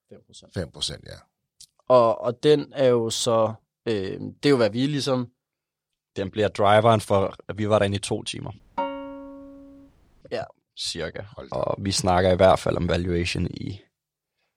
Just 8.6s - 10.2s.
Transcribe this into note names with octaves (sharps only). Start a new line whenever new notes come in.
C#4 A#5